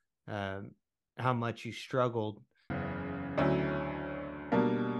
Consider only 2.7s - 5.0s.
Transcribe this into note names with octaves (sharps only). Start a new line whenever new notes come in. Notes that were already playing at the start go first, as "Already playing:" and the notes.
Already playing: F#1 E2 C#3 E3
D2 D3 F#3 C#4 E4
B2 G3 A#3 D4 A#4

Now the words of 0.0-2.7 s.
um, how much you struggled,